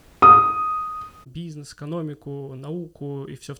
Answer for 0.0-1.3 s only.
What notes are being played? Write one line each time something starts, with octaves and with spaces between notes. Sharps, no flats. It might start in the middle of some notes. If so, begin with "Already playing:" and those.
D#6